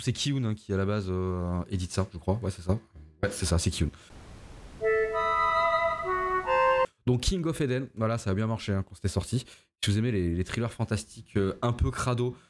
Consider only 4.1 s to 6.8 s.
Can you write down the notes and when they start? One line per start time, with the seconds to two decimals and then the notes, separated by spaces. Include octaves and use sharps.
4.81 A4 E5
5.13 E5 B5 D#6 E6
6.05 F#4
6.46 C5 A5 A#5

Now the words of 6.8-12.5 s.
Donc, King of Eden, voilà, ça a bien marché hein, quand c'était sorti. Si vous aimez les, les thrillers fantastiques euh, un peu crado,